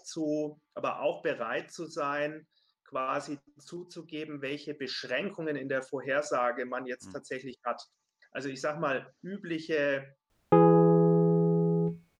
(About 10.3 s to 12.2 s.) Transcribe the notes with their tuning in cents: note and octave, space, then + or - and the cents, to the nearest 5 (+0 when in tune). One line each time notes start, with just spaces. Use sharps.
E3 +30 G#4 +0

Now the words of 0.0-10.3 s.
zu, aber auch bereit zu sein, quasi zuzugeben, welche Beschränkungen in der Vorhersage man jetzt mhm. tatsächlich hat. Also ich sage mal, übliche